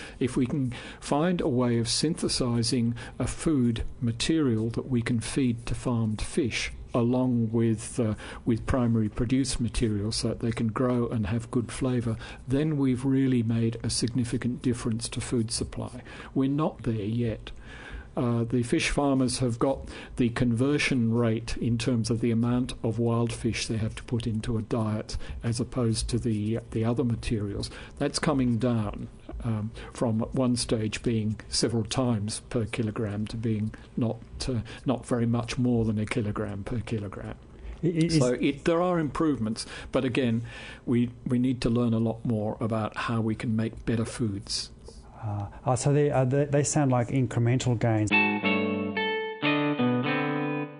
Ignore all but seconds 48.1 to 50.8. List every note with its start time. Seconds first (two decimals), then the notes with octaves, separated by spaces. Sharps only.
48.11 G#2 E4 F#4 A5
48.43 G2 A3 A4 C#5
48.97 A4
49.43 D3 D4 C#5 D#5
49.79 B2 B3
50.04 D3 B3 C4